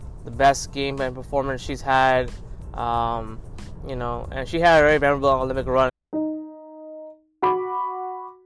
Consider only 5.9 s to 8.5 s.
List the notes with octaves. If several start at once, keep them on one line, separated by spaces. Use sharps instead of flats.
D#4
F#4 B5 D6